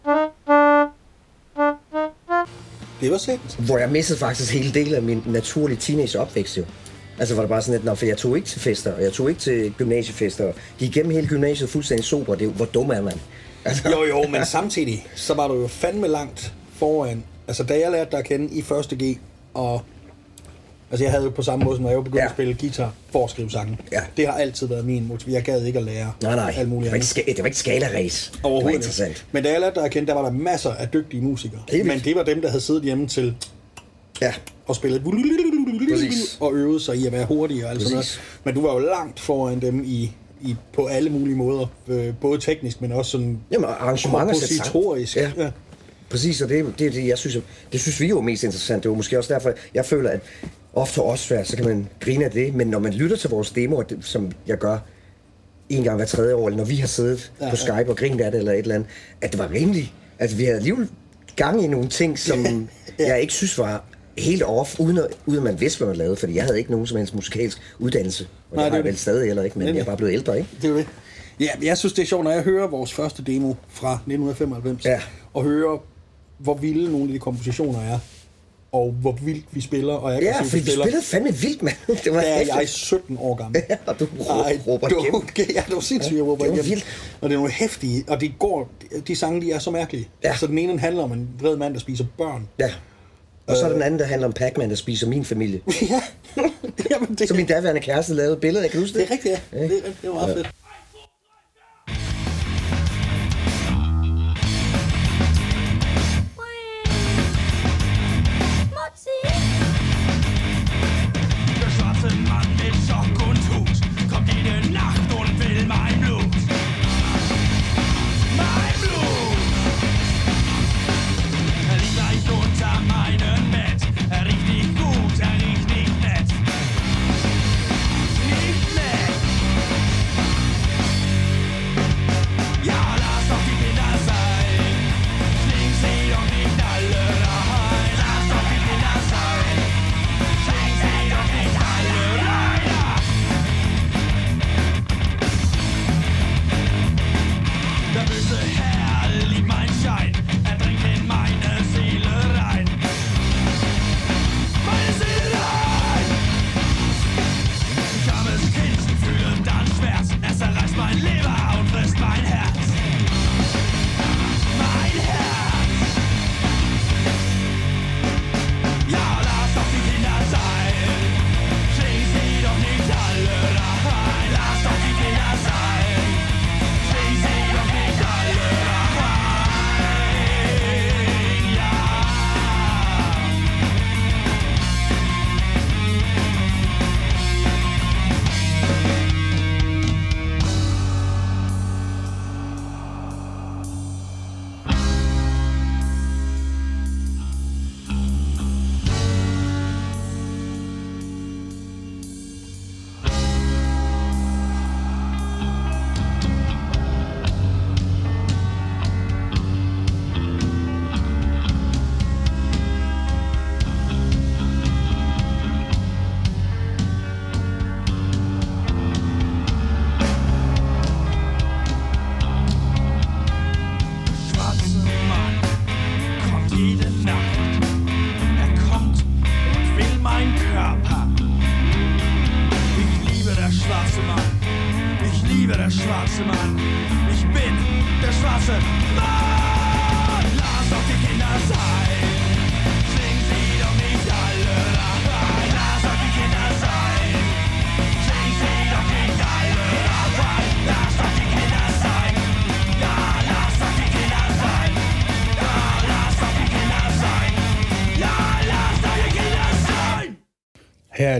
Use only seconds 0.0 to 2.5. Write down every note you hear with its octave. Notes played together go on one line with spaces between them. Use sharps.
D4
D#4
D4
D4
D#4
F4